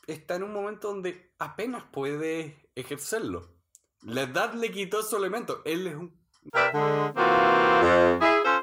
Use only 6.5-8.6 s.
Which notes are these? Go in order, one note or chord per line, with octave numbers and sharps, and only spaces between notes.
C3 A#4 B4 D5 E5
D3 G#3
C3 E3 A#3 C4 F4 F#4
F2
E4 G#4
C#4 F4 A4 C5